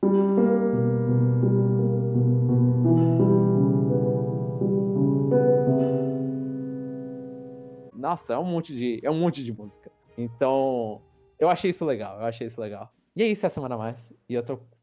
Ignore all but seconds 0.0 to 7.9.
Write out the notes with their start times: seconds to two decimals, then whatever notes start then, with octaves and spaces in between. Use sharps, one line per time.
0.03 G3
0.37 A#3
0.73 B2
1.08 B2
1.43 G3
1.79 A#3
2.14 B2
2.49 B2
2.84 E3
3.19 G3
3.55 C#3
3.90 B3
4.26 E3
4.61 G3
4.96 C#3
5.31 B3
5.67 C3